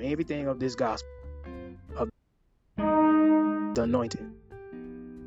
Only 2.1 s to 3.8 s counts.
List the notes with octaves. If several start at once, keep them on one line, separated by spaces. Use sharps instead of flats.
G#3 D#4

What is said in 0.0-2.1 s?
everything of this gospel of